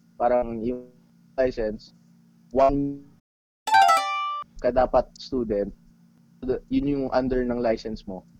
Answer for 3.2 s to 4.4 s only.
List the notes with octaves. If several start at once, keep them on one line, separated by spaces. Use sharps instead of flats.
A5
G5
F5
E5
D5